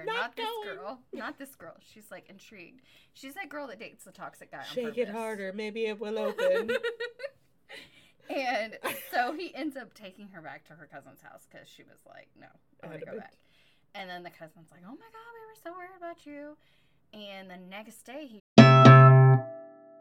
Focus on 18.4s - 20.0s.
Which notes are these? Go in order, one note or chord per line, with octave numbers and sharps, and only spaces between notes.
C3 E5
C3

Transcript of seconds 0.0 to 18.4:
not not, this going. girl, not this girl. She's like intrigued. She's that girl that dates the toxic guy. On Shake it harder, maybe it will open. And so he ends up taking her back to her cousin's house because she was like, no, I'm going to go back. And then the cousin's like, oh my God, we were so worried about you. And the next day he